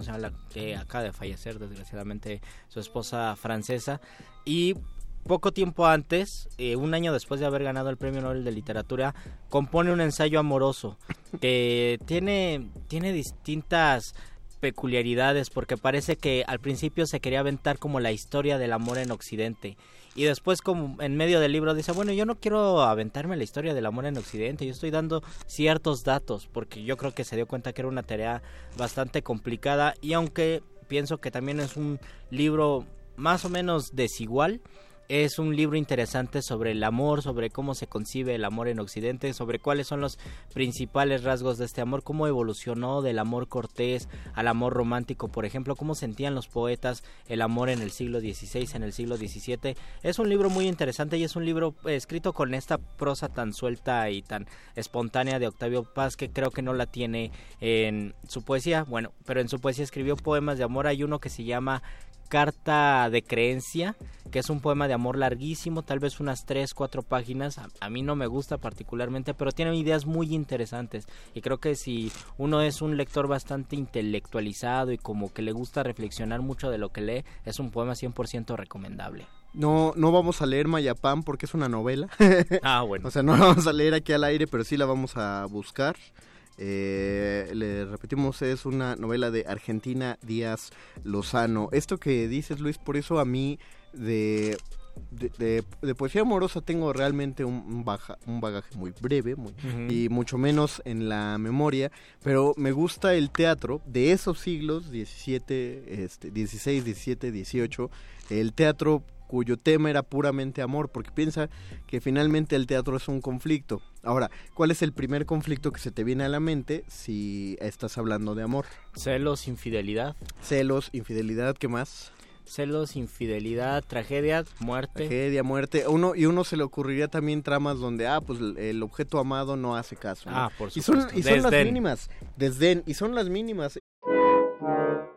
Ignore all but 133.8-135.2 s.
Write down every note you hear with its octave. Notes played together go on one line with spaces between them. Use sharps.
F#1 G#3 B4
D2 D#3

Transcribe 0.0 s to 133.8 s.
se llama, la que acaba de fallecer desgraciadamente, su esposa francesa, y poco tiempo antes, eh, un año después de haber ganado el Premio Nobel de Literatura, compone un ensayo amoroso que tiene, tiene distintas peculiaridades porque parece que al principio se quería aventar como la historia del amor en Occidente. Y después como en medio del libro dice bueno yo no quiero aventarme la historia del amor en Occidente yo estoy dando ciertos datos porque yo creo que se dio cuenta que era una tarea bastante complicada. Y aunque pienso que también es un libro más o menos desigual es un libro interesante sobre el amor, sobre cómo se concibe el amor en Occidente, sobre cuáles son los principales rasgos de este amor, cómo evolucionó del amor cortés al amor romántico, por ejemplo, cómo sentían los poetas el amor en el siglo XVI, en el siglo XVII. Es un libro muy interesante y es un libro eh, escrito con esta prosa tan suelta y tan espontánea de Octavio Paz que creo que no la tiene en su poesía. Bueno, pero en su poesía escribió poemas de amor. Hay uno que se llama Carta de Creencia, que es un poema de amor larguísimo, tal vez unas tres, cuatro páginas. A, a, mí no me gusta particularmente, pero tiene ideas muy interesantes. Y creo que si uno es un lector bastante intelectualizado y como que le gusta reflexionar mucho de lo que lee, es un poema 100% recomendable. No, no vamos a leer Mayapam porque es una novela. Ah, bueno. o sea, no la vamos a leer aquí al aire, pero sí la vamos a buscar. Eh, le repetimos, es una novela de Argentina Díaz Lozano. Esto que dices, Luis, por eso a mí de, de, de, de poesía amorosa tengo realmente un, un, baja, un bagaje muy breve muy, uh -huh. y mucho menos en la memoria, pero me gusta el teatro de esos siglos, 17, este, 16, 17, 18, el teatro cuyo tema era puramente amor, porque piensa que finalmente el teatro es un conflicto. Ahora, ¿cuál es el primer conflicto que se te viene a la mente si estás hablando de amor? Celos, infidelidad. Celos, infidelidad, ¿qué más? Celos, infidelidad, tragedia, muerte. Tragedia, muerte. Uno, y uno se le ocurriría también tramas donde, ah, pues el objeto amado no hace caso. ¿no? Ah, por supuesto. Y son, y son las mínimas, desdén, y son las mínimas.